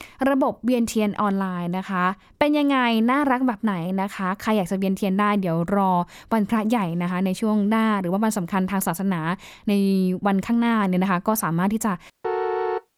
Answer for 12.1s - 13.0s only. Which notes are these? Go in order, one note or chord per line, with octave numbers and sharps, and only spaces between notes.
F#4 A4 A#4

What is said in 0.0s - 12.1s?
ระบบเวียนเทียนออนไลน์นะคะเป็นยังไงน่ารักแบบไหนนะคะ ใครอยากจะเวียนเทียนได้เดี๋ยวรอวันพระใหญ่นะคะ ในช่วงหน้าหรือว่าวันสำคัญทางศาสนาในวันข้างหน้าเนี่ยนะคะ ก็สามารถที่จะ